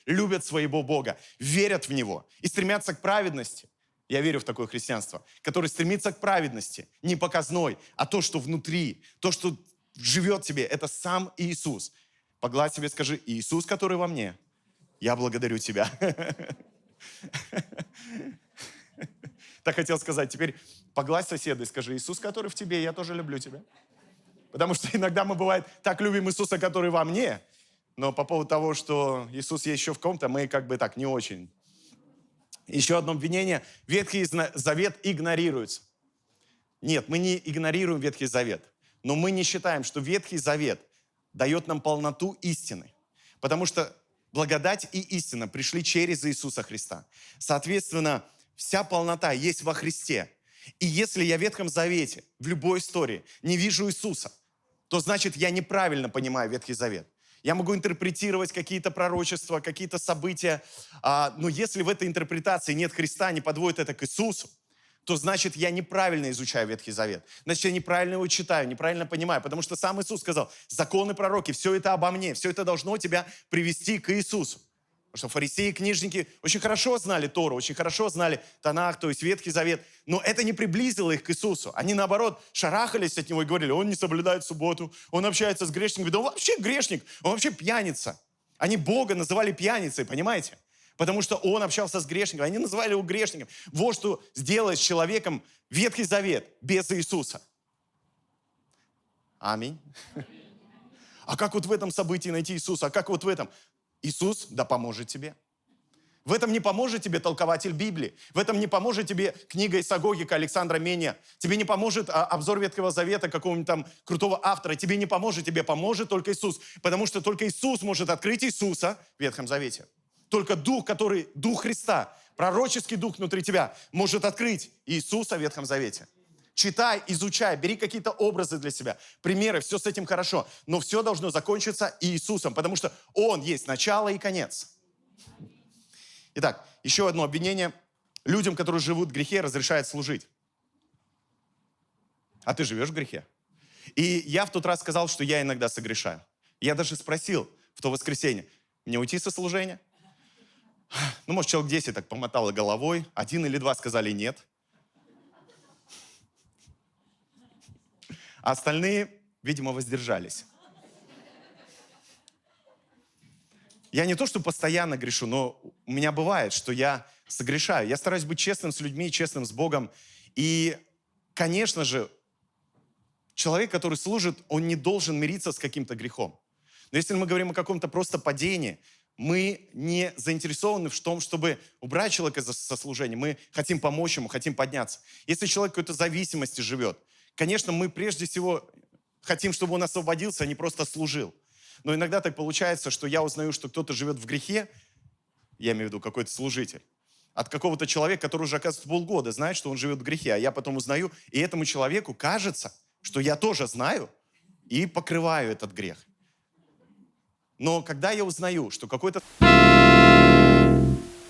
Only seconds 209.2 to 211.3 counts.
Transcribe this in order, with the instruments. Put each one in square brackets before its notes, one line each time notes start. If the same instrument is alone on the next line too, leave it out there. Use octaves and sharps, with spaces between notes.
[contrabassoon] E1 [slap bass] C2 [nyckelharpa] F4 E5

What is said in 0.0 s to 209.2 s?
любят своего Бога, верят в Него и стремятся к праведности. Я верю в такое христианство, которое стремится к праведности, не показной, а то, что внутри, то, что живет тебе, это сам Иисус. Погладь себе, скажи, Иисус, который во мне, я благодарю Тебя. Так хотел сказать. Теперь погладь соседа и скажи, Иисус, который в тебе, я тоже люблю тебя. Потому что иногда мы, бывает, так любим Иисуса, который во мне, но по поводу того, что Иисус есть еще в ком-то, мы как бы так не очень. Еще одно обвинение. Ветхий Завет игнорируется. Нет, мы не игнорируем Ветхий Завет. Но мы не считаем, что Ветхий Завет дает нам полноту истины. Потому что благодать и истина пришли через Иисуса Христа. Соответственно, вся полнота есть во Христе. И если я в Ветхом Завете, в любой истории, не вижу Иисуса, то значит я неправильно понимаю Ветхий Завет. Я могу интерпретировать какие-то пророчества, какие-то события, а, но если в этой интерпретации нет Христа, не подводит это к Иисусу, то значит я неправильно изучаю Ветхий Завет. Значит, я неправильно его читаю, неправильно понимаю. Потому что сам Иисус сказал, законы пророки, все это обо мне, все это должно тебя привести к Иисусу. Потому что фарисеи и книжники очень хорошо знали Тору, очень хорошо знали Танах, то есть Ветхий Завет. Но это не приблизило их к Иисусу. Они, наоборот, шарахались от Него и говорили, он не соблюдает субботу, он общается с грешниками. Да он вообще грешник, он вообще пьяница. Они Бога называли пьяницей, понимаете? Потому что он общался с грешником. Они называли его грешником. Вот что сделает с человеком Ветхий Завет без Иисуса. Аминь. А как вот в этом событии найти Иисуса? А как вот в этом? Иисус да поможет тебе. В этом не поможет тебе толкователь Библии. В этом не поможет тебе книга Исагогика Александра Меня. Тебе не поможет а, обзор Ветхого Завета какого-нибудь там крутого автора. Тебе не поможет, тебе поможет только Иисус. Потому что только Иисус может открыть Иисуса в Ветхом Завете. Только Дух, который, Дух Христа, пророческий Дух внутри тебя, может открыть Иисуса в Ветхом Завете. Читай, изучай, бери какие-то образы для себя, примеры, все с этим хорошо. Но все должно закончиться Иисусом, потому что Он есть начало и конец. Итак, еще одно обвинение. Людям, которые живут в грехе, разрешает служить. А ты живешь в грехе? И я в тот раз сказал, что я иногда согрешаю. Я даже спросил в то воскресенье, мне уйти со служения? Ну, может, человек 10 так помотало головой, один или два сказали нет. А остальные, видимо, воздержались. Я не то, что постоянно грешу, но у меня бывает, что я согрешаю. Я стараюсь быть честным с людьми, честным с Богом. И, конечно же, человек, который служит, он не должен мириться с каким-то грехом. Но если мы говорим о каком-то просто падении, мы не заинтересованы в том, чтобы убрать человека со служения. Мы хотим помочь ему, хотим подняться. Если человек какой-то зависимости живет, конечно, мы прежде всего хотим, чтобы он освободился, а не просто служил. Но иногда так получается, что я узнаю, что кто-то живет в грехе, я имею в виду какой-то служитель, от какого-то человека, который уже, оказывается, полгода знает, что он живет в грехе, а я потом узнаю, и этому человеку кажется, что я тоже знаю и покрываю этот грех. Но когда я узнаю, что какой-то